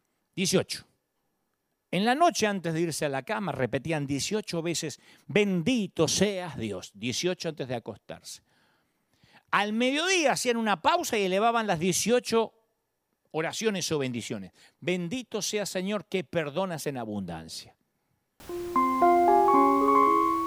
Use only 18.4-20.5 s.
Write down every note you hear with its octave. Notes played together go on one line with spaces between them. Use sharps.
F4
C4 C6
F4 F5
G4 G#5
C#6
C#4 C6
G#4
C#6
C6
E4 C#6